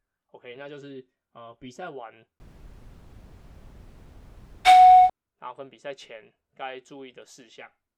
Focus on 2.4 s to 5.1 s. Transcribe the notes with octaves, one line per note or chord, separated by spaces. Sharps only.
F#5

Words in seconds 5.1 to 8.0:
然后跟比赛前该注意的事项。